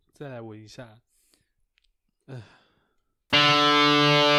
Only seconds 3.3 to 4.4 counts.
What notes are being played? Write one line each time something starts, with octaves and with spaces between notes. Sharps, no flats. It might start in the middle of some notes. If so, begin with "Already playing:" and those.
D3